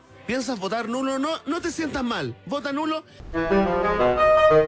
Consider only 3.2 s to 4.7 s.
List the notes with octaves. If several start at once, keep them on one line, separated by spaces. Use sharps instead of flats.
E3
G3
F3
G#3
B2
D#5
D#5
D#3